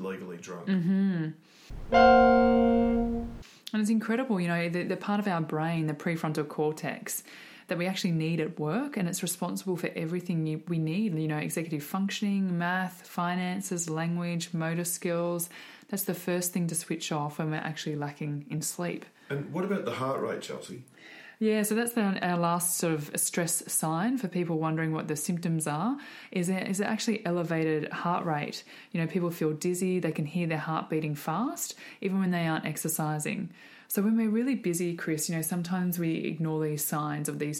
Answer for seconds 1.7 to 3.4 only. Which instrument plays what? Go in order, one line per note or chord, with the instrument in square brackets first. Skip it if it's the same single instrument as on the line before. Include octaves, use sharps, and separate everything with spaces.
[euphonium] A#3 [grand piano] C5 F5 F#5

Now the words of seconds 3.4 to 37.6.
And it's incredible, you know, the, the part of our brain, the prefrontal cortex, that we actually need at work and it's responsible for everything we need, you know, executive functioning, math, finances, language, motor skills. That's the first thing to switch off when we're actually lacking in sleep. And what about the heart rate, Chelsea? Yeah, so that's our last sort of stress sign for people wondering what the symptoms are. Is it, is it actually elevated heart rate? You know, people feel dizzy, they can hear their heart beating fast, even when they aren't exercising. So when we're really busy, Chris, you know, sometimes we ignore these signs of these